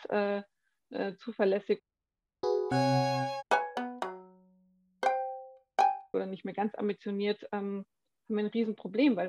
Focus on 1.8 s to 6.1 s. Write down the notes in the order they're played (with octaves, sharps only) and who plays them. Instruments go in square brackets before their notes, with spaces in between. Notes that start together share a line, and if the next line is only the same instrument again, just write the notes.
[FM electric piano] F#4 G#4 B4
[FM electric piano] C3 F#5 [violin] C#5 G#5
[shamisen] B4 C#5 G#5
B3
F#3
C5 G5
G5 G#5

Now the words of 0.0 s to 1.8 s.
äh, äh, zuverlässig